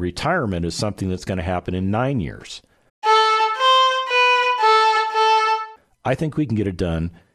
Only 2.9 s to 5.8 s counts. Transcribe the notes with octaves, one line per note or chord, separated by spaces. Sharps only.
A4
C5
B4
A4
A4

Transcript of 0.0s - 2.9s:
retirement as something that's going to happen in nine years.